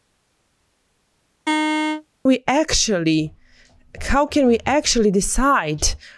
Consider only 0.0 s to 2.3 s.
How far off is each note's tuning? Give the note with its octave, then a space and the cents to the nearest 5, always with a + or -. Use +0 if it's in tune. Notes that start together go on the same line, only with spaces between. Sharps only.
D#4 -20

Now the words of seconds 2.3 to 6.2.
we actually, how can we actually decide